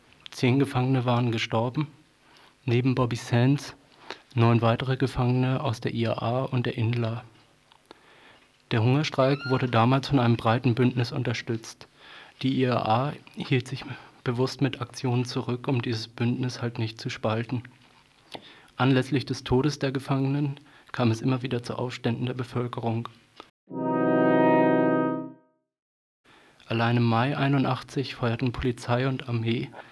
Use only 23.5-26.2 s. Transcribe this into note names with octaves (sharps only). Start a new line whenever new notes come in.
C3 E3 F#3 D#4